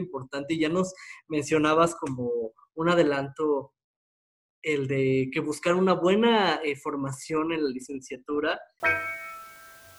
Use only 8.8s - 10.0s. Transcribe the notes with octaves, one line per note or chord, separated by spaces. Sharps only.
E5 E6 G6 A#6 C#7 D#7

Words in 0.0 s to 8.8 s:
importante, ya nos mencionabas como un adelanto el de que buscar una buena eh, formación en la licenciatura